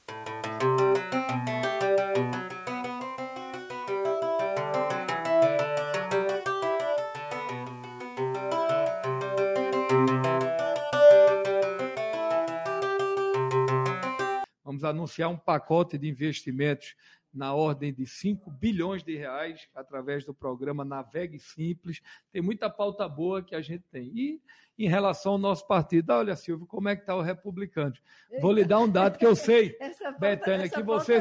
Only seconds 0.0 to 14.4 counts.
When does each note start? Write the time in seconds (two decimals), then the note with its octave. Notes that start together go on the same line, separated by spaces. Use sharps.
0.09 A2
0.26 A2
0.44 A2
0.60 C3
0.78 G3
0.95 F#3
1.12 C4
1.29 B2
1.47 A3
1.63 G4
1.81 G3
1.98 G3
2.15 B2
2.33 F#3
2.50 F#3
2.67 B3
2.84 B3
3.01 C4
3.18 C4
3.36 F#4
3.54 F#4
3.70 B3
3.88 G3
4.05 E4
4.22 E4
4.39 G3
4.57 D3
4.74 C4
4.90 F#3
5.09 E3
5.25 E4
5.42 D3
5.59 D3
5.77 D4
5.94 F#3
6.11 G3
6.29 F#4
6.46 G4
6.62 E4
6.80 D4
6.98 A4
7.15 D3
7.31 B3
7.49 B2
7.67 B2
7.84 F#4
8.00 B3
8.17 C3
8.35 G3
8.51 E4
8.69 D3
8.86 F#3
9.04 C3
9.21 G3
9.37 G3
9.56 C4
9.73 C4
9.89 C3
10.07 C3
10.24 E3
10.41 E3
10.59 D4
10.76 D4
10.93 D4
11.11 G3
11.27 G3
11.45 G3
11.62 F#3
11.79 C4
11.97 A3
12.13 E4
12.31 E3
12.48 E3
12.66 G4
12.82 G4
12.99 G4
13.17 G4
13.34 C3
13.51 C3
13.68 C3
13.86 F#3
14.03 C4
14.19 G4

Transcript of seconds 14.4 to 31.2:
Vamos anunciar um pacote de investimentos na ordem de 5 bilhões de reais através do programa Navegue Simples. Tem muita pauta boa que a gente tem. E em relação ao nosso partido, olha, Silvio, como é que está o republicano? Vou lhe dar um dado que eu sei, essa Betânia, que você é.